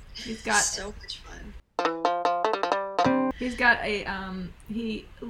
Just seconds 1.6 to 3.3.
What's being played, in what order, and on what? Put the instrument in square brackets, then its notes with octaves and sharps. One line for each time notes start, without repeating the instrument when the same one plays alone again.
[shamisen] F3
E3
F3
F3
A3
G3
F3
G3
F3
[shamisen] G3 [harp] C4